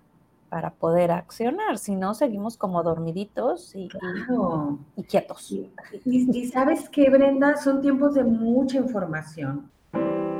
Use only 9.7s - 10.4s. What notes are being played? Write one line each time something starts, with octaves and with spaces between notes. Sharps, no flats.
E3 G3 C4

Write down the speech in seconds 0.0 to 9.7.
para poder accionar, si no seguimos como dormiditos y, quietos. Y, sabes que, Brenda, son tiempos de mucha información.